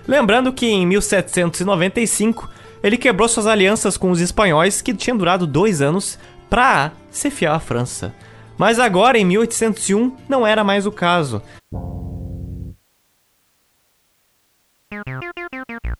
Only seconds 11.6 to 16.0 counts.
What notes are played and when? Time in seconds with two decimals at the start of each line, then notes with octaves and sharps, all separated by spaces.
11.72 G1 C2 F2
14.92 G#3
15.07 C3
15.22 F4
15.37 F4
15.53 C4
15.69 A#3
15.84 A#1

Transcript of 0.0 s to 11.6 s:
Lembrando que em 1795 ele quebrou suas alianças com os espanhóis que tinham durado dois anos para ser fiel à França. Mas agora, em 1801, não era mais o caso.